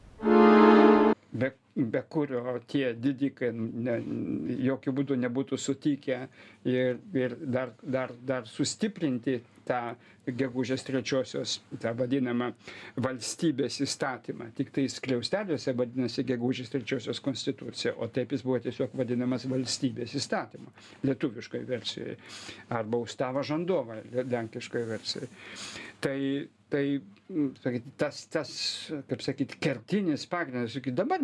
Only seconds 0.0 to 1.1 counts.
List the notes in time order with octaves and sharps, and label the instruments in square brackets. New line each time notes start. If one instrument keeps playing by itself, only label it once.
[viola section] A3 D4 D#4 F4 G#4 A4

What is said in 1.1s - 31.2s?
be be kurio tie didikai ne jokiu būdu nebūtų sutikę ir ir dar dar dar sustiprinti tą gegužės trečiosios tą vadinamą valstybės įstatymą. Tiktai skliausteliuose vadinasi gegužės trečiosios konstitucija o taip jis buvo tiesiog vadinamas valstybės įstatymu lietuviškoj versijoj arba ustava žandova lenkiškoj versijoj. Tai tai sakyt tas tas kaip sakyt kertinis pagrindas sakyt dabar